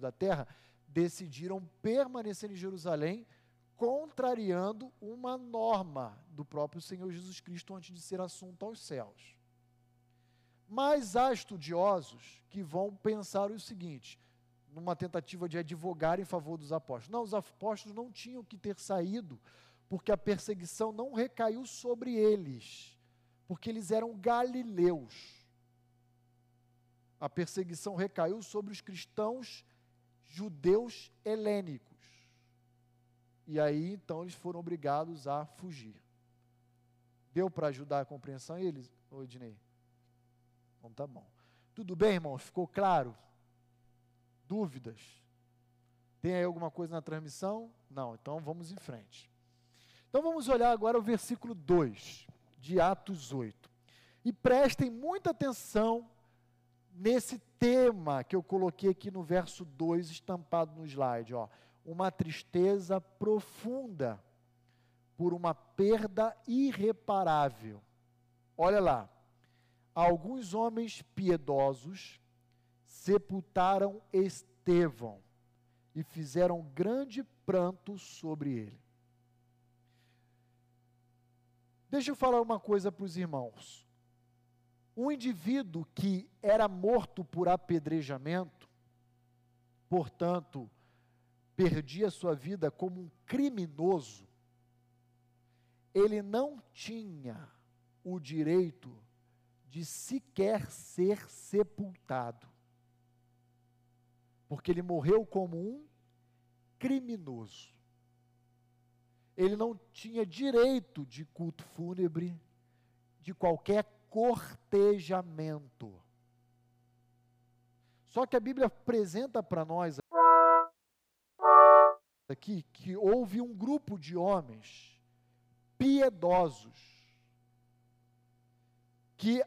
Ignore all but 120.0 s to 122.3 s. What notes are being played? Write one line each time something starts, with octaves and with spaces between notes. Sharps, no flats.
E4 B4 E5
F#4 A4 D5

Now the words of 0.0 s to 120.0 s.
da terra, decidiram permanecer em Jerusalém contrariando uma norma do próprio Senhor Jesus Cristo antes de ser assunto aos céus. Mas há estudiosos que vão pensar o seguinte, numa tentativa de advogar em favor dos apóstolos. Não, os apóstolos não tinham que ter saído, porque a perseguição não recaiu sobre eles, porque eles eram galileus. A perseguição recaiu sobre os cristãos judeus helênicos. E aí, então, eles foram obrigados a fugir. Deu para ajudar a compreensão eles, ô Ednei? Então tá bom. Tudo bem, irmãos? Ficou claro? Dúvidas? Tem aí alguma coisa na transmissão? Não, então vamos em frente. Então vamos olhar agora o versículo 2 de Atos 8. E prestem muita atenção nesse tema que eu coloquei aqui no verso 2 estampado no slide, ó uma tristeza profunda por uma perda irreparável. Olha lá, alguns homens piedosos sepultaram Estevão e fizeram grande pranto sobre ele. Deixa eu falar uma coisa para os irmãos. Um indivíduo que era morto por apedrejamento, portanto, perdia sua vida como um criminoso, ele não tinha o direito de sequer ser sepultado. Porque ele morreu como um criminoso. Ele não tinha direito de culto fúnebre, de qualquer cortejamento. Só que a Bíblia apresenta para nós